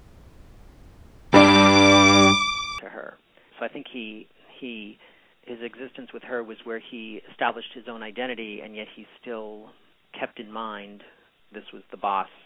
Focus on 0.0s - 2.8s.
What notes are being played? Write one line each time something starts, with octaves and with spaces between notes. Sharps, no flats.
G2 G3 D4 D6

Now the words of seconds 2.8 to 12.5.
to her. So I think he he his existence with her was where he established his own identity, and yet he still kept in mind this was the boss